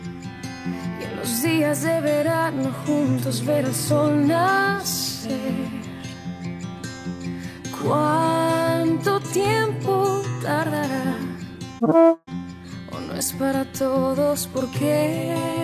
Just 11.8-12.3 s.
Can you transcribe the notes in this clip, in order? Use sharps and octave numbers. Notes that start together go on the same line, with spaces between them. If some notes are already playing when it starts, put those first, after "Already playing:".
A#3
D#3
E4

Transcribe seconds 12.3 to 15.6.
o no es para todos porque